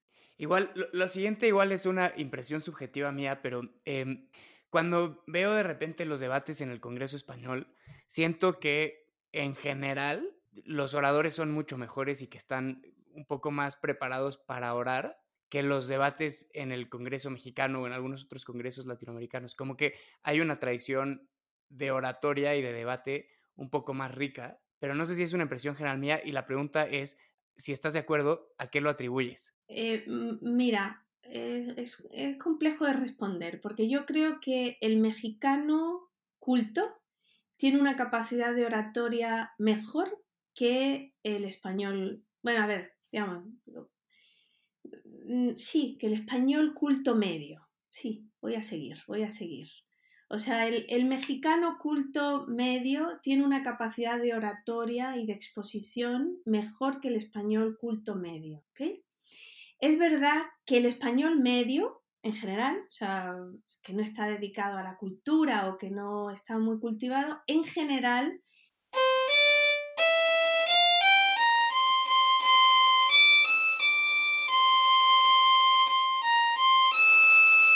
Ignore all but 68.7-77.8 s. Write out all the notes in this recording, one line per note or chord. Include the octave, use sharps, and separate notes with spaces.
C5
D5
E5
F5
G5
A#5
C6
C6
C6
D6
E6
D6
C6
C6
A#5
C6
E6